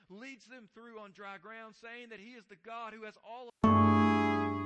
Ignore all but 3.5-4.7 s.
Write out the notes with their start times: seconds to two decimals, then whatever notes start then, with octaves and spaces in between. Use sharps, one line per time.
3.64 G2 A3 E4 G#4 C#6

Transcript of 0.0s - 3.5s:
leads them through on dry ground, saying that he is the God who has all